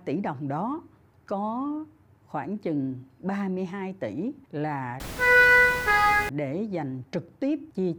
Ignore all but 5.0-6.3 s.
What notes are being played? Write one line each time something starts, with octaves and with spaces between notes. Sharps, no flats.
B4
G#4